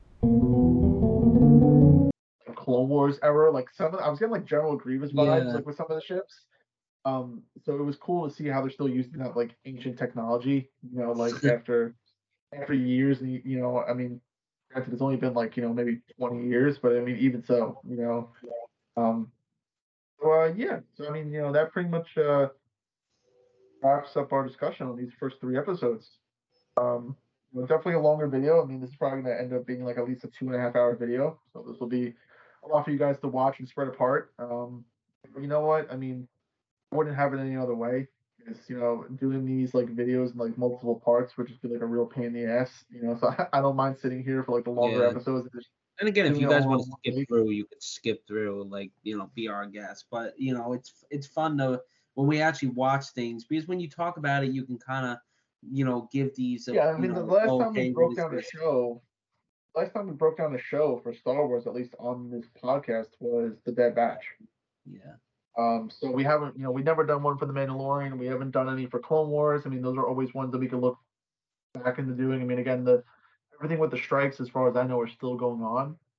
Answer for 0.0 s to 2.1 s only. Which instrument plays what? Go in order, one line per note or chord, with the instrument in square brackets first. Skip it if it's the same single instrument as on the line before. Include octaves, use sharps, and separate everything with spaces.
[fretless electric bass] B2 A#3
B2
B3
E2
E2 G3
B2 A3
B2 A#3
B3
D3 A#3
D3 B3
F2 C#4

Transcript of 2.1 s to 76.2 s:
Clone Wars era. Like some of the, I was getting like General Grievous vibes Yeah. like with some of the ships. Um, so it was cool to see how they're still using that like ancient technology. You know, like after after years, and you know, I mean, granted, it's only been like you know maybe 20 years, but I mean, even so, you know, um, so uh, yeah. So I mean, you know, that pretty much uh wraps up our discussion on these first three episodes. Um, you know, definitely a longer video. I mean, this is probably going to end up being like at least a two and a half hour video. So this will be a lot for you guys to watch and spread apart. Um, you know what? I mean, I wouldn't have it any other way. Is you know doing these like videos in like multiple parts would just be like a real pain in the ass. You know, so I, I don't mind sitting here for like the longer Yeah. episodes. and And again, if you guys want to skip week. through, you could skip through, like you know, be our guest. But you know, it's it's fun to when we actually watch things because when you talk about it, you can kind of you know give these. uh, Yeah, I mean, the know, last oh, time we broke down the show, last time we broke down the show for Star Wars, at least on this podcast, was the Bad Batch. Yeah, Um, so we haven't, you know, we've never done one for the Mandalorian. We haven't done any for Clone Wars. I mean, those are always ones that we can look back into doing. I mean, again, the everything with the strikes, as far as I know, are still going on.